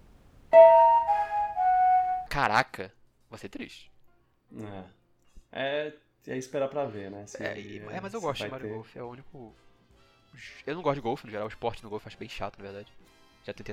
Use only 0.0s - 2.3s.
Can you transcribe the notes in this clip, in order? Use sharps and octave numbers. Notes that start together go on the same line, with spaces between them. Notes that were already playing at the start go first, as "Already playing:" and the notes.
E5 A#5
G#5
F#5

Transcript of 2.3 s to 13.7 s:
caraca, vai ser triste. É. É, é esperar pra ver, né? Se, é, é, mas eu gosto de Mario ter... Golf, é o único. Eu não gosto de golfe no geral, o esporte no golfe eu acho bem chato, na verdade. Já tentei